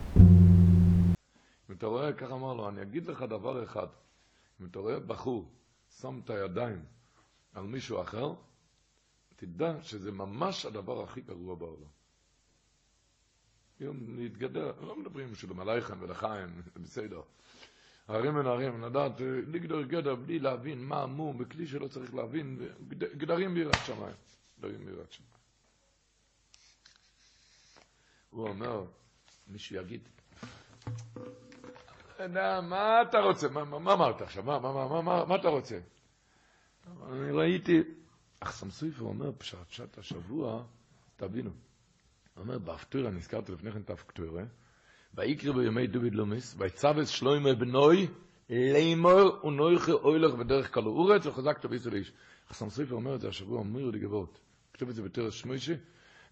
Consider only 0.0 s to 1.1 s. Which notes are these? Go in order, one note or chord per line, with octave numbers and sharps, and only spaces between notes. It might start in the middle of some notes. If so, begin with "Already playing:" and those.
F#2 F3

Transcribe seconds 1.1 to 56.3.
אם אתה רואה, כך אמר לו, אני אגיד לך דבר אחד, אם אתה רואה בחור שם את הידיים על מישהו אחר, תדע שזה ממש הדבר הכי גרוע בעולם. היום להתגדר, לא מדברים שלום עלייכם ולחיים, בסדר. הרים ונערים, לדעת, לגדור גדר בלי להבין מה המום, בכלי שלא צריך להבין, גדרים בירת שמיים. גדרים בירת שמיים. הוא אומר, מישהו יגיד, מה אתה רוצה? מה אמרת עכשיו? מה אתה רוצה? אני ראיתי, אך סמסויפר אומר, פשט השבוע, תבינו, אומר, באפטורה, נזכרתי לפני כן את האפטורה, ויקרא בימי דוד לומיס, ויצבס שלוימה בנוי, לימור ונויכה אוילך בדרך כלו אורץ, וחזקת בישראל איש. אך סמסויפר אומר את זה השבוע, אומר לי גבות, כותב את זה בתרס שמוישי,